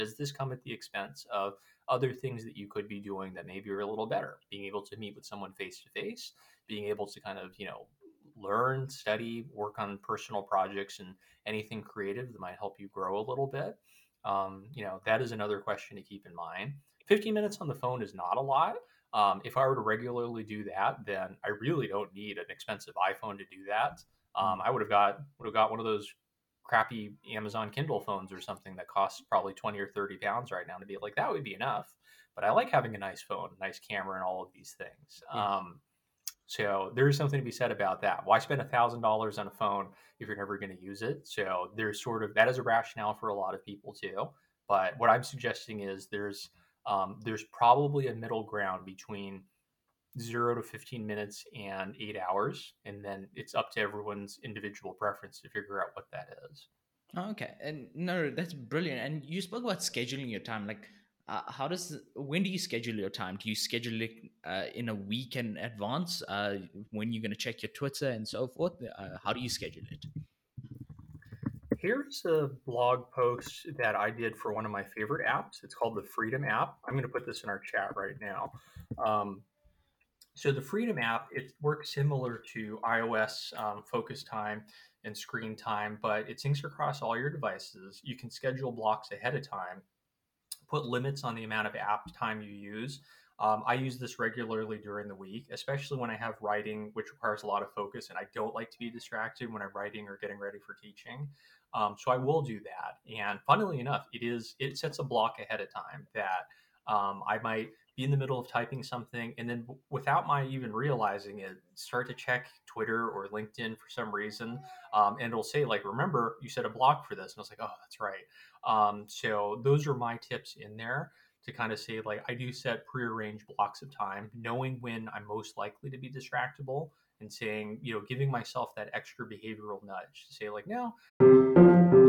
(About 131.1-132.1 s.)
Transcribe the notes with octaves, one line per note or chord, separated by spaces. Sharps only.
C3
F3
C3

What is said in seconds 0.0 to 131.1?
Does this come at the expense of other things that you could be doing that maybe are a little better? Being able to meet with someone face to face, being able to kind of you know learn, study, work on personal projects and anything creative that might help you grow a little bit. Um, you know, that is another question to keep in mind. 15 minutes on the phone is not a lot. Um, if I were to regularly do that, then I really don't need an expensive iPhone to do that. Um, I would have got would have got one of those crappy Amazon Kindle phones or something that costs probably 20 or 30 pounds right now to be like that would be enough. But I like having a nice phone, nice camera, and all of these things. Um, so there's something to be said about that. Why spend a thousand dollars on a phone if you're never going to use it? So there's sort of that is a rationale for a lot of people too. But what I'm suggesting is there's um, there's probably a middle ground between zero to 15 minutes and eight hours, and then it's up to everyone's individual preference to figure out what that is. Okay, and no, that's brilliant. And you spoke about scheduling your time. Like, uh, how does when do you schedule your time do you schedule it uh, in a week in advance uh, when you're going to check your twitter and so forth uh, how do you schedule it? Here's a blog post that i did for one of my favorite apps. It's called the freedom app. I'm going to put this in our chat right now. Um, so the freedom app it works similar to ios um, focus time and screen time but it syncs across all your devices. You can schedule blocks ahead of time put limits on the amount of app time you use. Um, I use this regularly during the week, especially when I have writing, which requires a lot of focus, and I don't like to be distracted when I'm writing or getting ready for teaching. Um, so I will do that. And funnily enough, it is it sets a block ahead of time that Um, I might be in the middle of typing something and then without my even realizing it start to check twitter or linkedin for some reason um, and it'll say like remember you set a block for this and i was like oh that's right um, so those are my tips in there to kind of say like i do set prearranged blocks of time knowing when i'm most likely to be distractible and saying you know giving myself that extra behavioral nudge to say like no